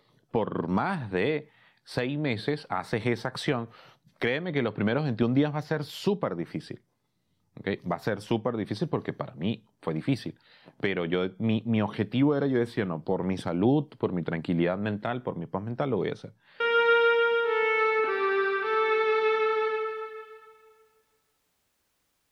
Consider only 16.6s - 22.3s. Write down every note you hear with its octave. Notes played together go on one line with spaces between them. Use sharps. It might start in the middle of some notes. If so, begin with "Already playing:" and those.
Already playing: A#4
A4
G4
A4